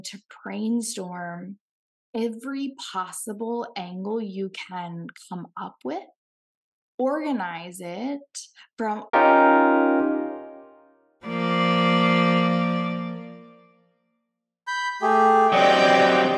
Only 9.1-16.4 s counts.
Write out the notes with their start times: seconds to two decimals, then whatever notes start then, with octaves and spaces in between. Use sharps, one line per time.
9.13 C#4 D#4 F4 G4 A#4
11.26 F3 A#3 D5
14.67 B5 G6
15.02 A3 G4 G#4
15.52 F#3 C4 G4 D5 D#5 G5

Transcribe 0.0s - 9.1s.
to brainstorm every possible angle you can come up with, organize it from